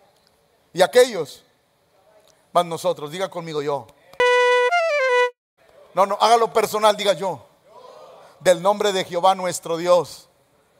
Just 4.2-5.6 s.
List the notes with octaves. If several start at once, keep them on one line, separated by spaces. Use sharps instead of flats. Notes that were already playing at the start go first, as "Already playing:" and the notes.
Already playing: B4
F5
E5
D5
C5
B4